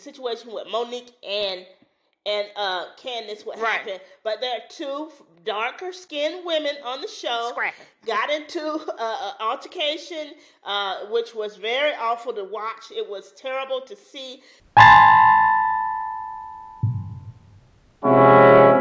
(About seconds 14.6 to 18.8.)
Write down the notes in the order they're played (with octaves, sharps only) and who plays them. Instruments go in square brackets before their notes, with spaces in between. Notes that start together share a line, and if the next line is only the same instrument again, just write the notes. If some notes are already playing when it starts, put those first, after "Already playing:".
[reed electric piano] G#5 A5 B5 C6 A6
[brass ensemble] C3 F3 G#3 C#4 E4 F#4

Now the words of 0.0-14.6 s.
situation with Monique and and uh Candace what Right. happened. But there are two darker skinned women on the show Scrapping. got into uh, an altercation, uh, which was very awful to watch. It was terrible to see,